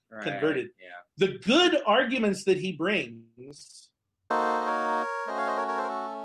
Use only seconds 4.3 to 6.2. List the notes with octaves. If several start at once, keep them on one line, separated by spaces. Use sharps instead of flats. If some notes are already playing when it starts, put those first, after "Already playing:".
Already playing: A#3 D#4 F#4 A4 C5
D#5
A#4 C#5
A3 C#4 F#4 C5 D#5
C#5 F5
C5 D#5
A#4 C#5
A#4 C#5
A4 C5
A#4
A4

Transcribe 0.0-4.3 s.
right. converted. Yeah. The good arguments that he brings,